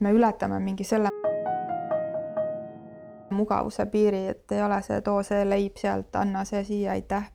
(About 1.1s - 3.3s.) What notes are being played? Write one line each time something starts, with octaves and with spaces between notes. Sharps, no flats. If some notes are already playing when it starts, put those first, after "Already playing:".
Already playing: G#4
D#5
F#5
F5
D#5
D#5
D#5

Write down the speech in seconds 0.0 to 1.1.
me ületame mingi selle